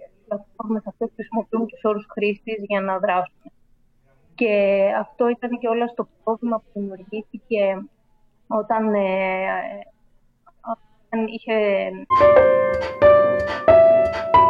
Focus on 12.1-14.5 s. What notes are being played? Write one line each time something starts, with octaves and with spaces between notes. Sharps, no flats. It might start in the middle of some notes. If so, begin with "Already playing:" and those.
Already playing: C6
D5
C5
D5
E5
B5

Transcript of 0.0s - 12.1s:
πλατφόρμες αυτές χρησιμοποιούν τους όρους χρήστης για να δράσουν. Και αυτό ήταν και όλα στο πρόβλημα που δημιουργήθηκε όταν, ε, όταν είχε